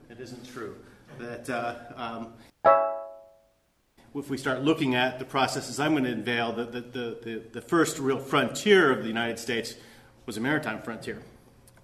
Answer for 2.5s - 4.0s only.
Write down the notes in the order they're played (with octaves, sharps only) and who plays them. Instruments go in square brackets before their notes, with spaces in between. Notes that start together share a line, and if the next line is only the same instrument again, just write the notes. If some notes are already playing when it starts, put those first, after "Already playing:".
[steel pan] C#5 E5 G#5